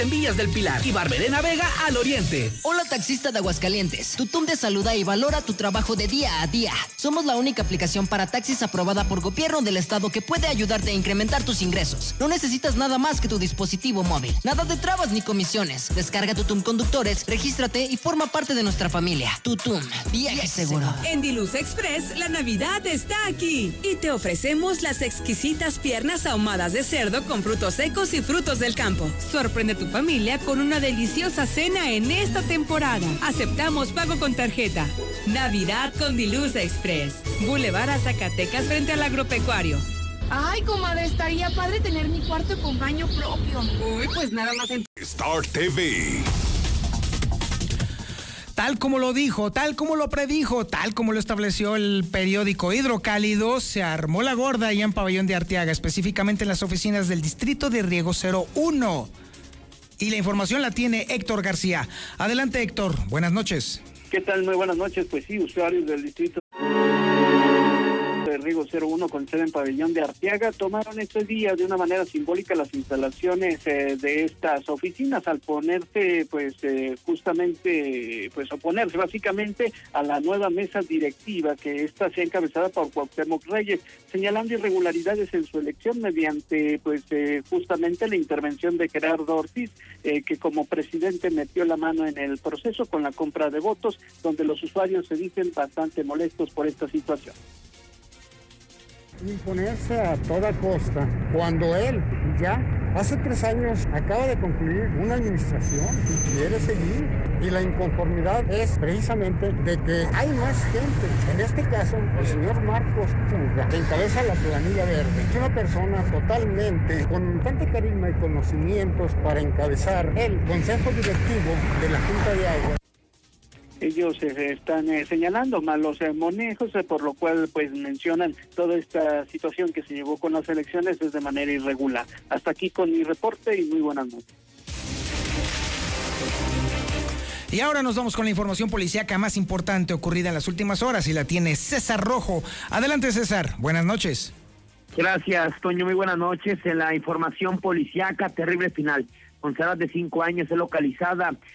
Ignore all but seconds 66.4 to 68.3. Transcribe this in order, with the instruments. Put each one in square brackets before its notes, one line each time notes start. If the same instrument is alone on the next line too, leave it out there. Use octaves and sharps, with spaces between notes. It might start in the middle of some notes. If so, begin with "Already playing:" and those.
[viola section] D3 G#3 C#4 F#4 A#5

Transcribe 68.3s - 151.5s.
de Riego 01 con sede en Pabellón de Arteaga tomaron este día de una manera simbólica las instalaciones eh, de estas oficinas al ponerse, pues eh, justamente, pues oponerse básicamente a la nueva mesa directiva que esta sea encabezada por Cuauhtémoc Reyes, señalando irregularidades en su elección mediante, pues eh, justamente la intervención de Gerardo Ortiz, que como presidente metió la mano en el proceso con la compra de votos, donde los usuarios se dicen bastante molestos por esta situación. Imponerse a toda costa cuando él ya hace tres años acaba de concluir una administración y quiere seguir y la inconformidad es precisamente de que hay más gente. En este caso, el señor Marcos que encabeza la planilla verde, es una persona totalmente con tanto carisma y conocimientos para encabezar el consejo directivo de la Junta de Agua ellos eh, están eh, señalando malos eh, manejos, por lo cual pues mencionan toda esta situación que se llevó con las elecciones es de manera irregular. Hasta aquí con mi reporte y muy buenas noches. Y ahora nos vamos con la información policíaca más importante ocurrida en las últimas horas y la tiene César Rojo. Adelante César, buenas noches. Gracias, Toño. Muy buenas noches. En la información policíaca, terrible final. Montserrat de cinco años es localizada